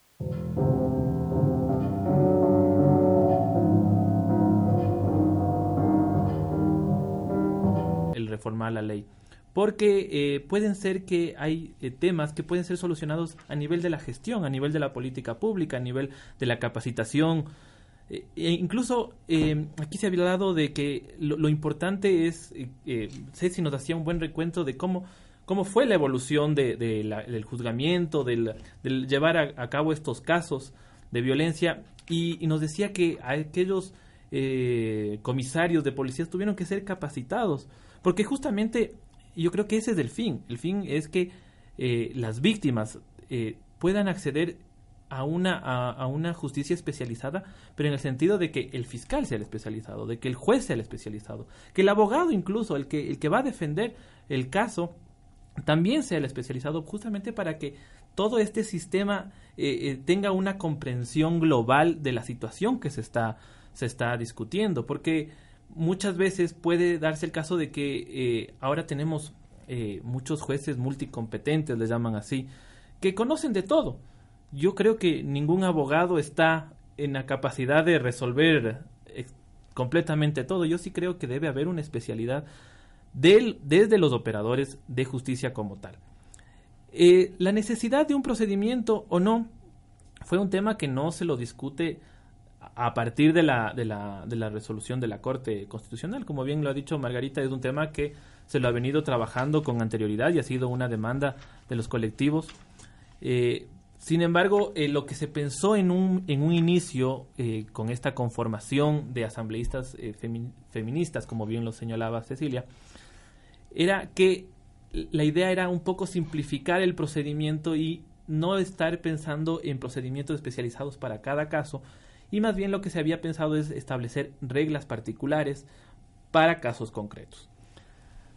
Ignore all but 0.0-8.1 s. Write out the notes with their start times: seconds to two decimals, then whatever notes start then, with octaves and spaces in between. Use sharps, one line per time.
0.20 E1
0.57 D2 C3
0.94 E1
1.32 D2 C3
1.69 G2
2.06 D3 F#3
2.42 G2
2.79 D3 F#3
3.16 A1
3.54 G#2 F3
3.92 A1
4.29 G#2 F3
4.66 G1
5.02 G2 D#3
5.40 G1
5.77 G2 D#3
6.14 D#2
6.51 D#3 G3
6.89 D#2
7.26 D#3 G3
7.63 E2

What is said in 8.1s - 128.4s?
el, reformar la ley. Porque eh, pueden ser que hay eh, temas que pueden ser solucionados a nivel de la gestión, a nivel de la política pública, a nivel de la capacitación. Eh, e incluso aquí se ha hablado de que lo, lo importante es, sé si nos hacía un buen recuento de cómo cómo fue la evolución de, del juzgamiento, del, del llevar a, cabo estos casos de violencia y, y nos decía que aquellos eh, comisarios de policías tuvieron que ser capacitados porque justamente yo creo que ese es el fin. El fin es que eh, las víctimas eh, puedan acceder a una, a, una justicia especializada, pero en el sentido de que el fiscal sea el especializado, de que el juez sea el especializado, que el abogado incluso, el que, el que va a defender el caso, también sea el especializado justamente para que todo este sistema eh, eh, tenga una comprensión global de la situación que se está, se está discutiendo, porque muchas veces puede darse el caso de que eh, ahora tenemos eh, muchos jueces multicompetentes, les llaman así, que conocen de todo. Yo creo que ningún abogado está en la capacidad de resolver completamente todo. Yo sí creo que debe haber una especialidad del, desde los operadores de justicia como tal. Eh, la necesidad de un procedimiento o no fue un tema que no se lo discute a partir de la, de la, de la resolución de la Corte Constitucional. Como bien lo ha dicho Margarita, es un tema que se lo ha venido trabajando con anterioridad y ha sido una demanda de los colectivos. Eh, sin embargo, eh, lo que se pensó en un, en un inicio eh, con esta conformación de asambleístas eh, femi feministas, como bien lo señalaba Cecilia, era que la idea era un poco simplificar el procedimiento y no estar pensando en procedimientos especializados para cada caso, y más bien lo que se había pensado es establecer reglas particulares para casos concretos.